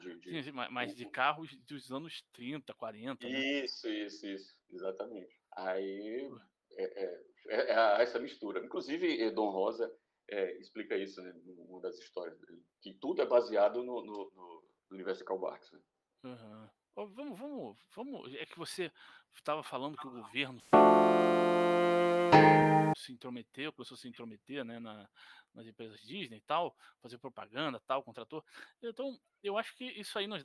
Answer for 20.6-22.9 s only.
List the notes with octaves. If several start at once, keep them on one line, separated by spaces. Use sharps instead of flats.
F3 A3 D4 F#4
D#3 G#3 A4 G5 A#5